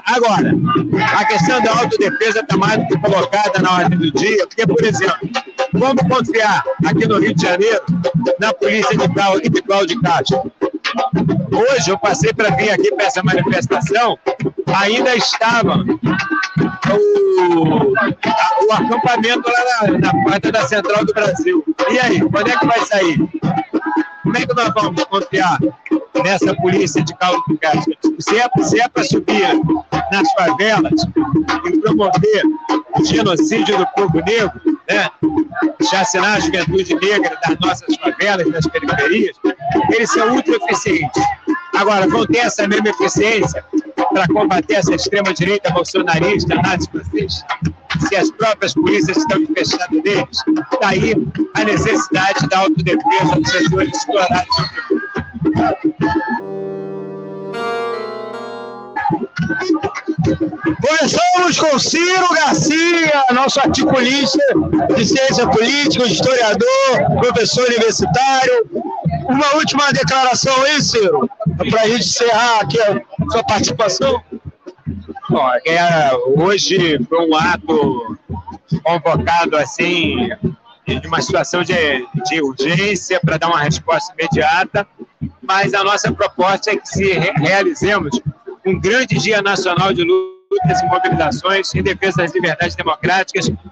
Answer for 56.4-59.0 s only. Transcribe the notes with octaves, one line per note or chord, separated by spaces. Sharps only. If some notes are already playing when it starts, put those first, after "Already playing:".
Already playing: G2 D#3 G3
B2 G#3 A#3
A3
A#3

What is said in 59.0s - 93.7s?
Começamos com Ciro Garcia, nosso articulista de ciência política, historiador, professor universitário. Uma última declaração aí, Ciro, para a gente encerrar aqui a sua participação. Bom, é, hoje foi um ato convocado assim, de uma situação de, de urgência para dar uma resposta imediata, mas a nossa proposta é que se re- realizemos um grande dia nacional de lutas e mobilizações em defesa das liberdades democráticas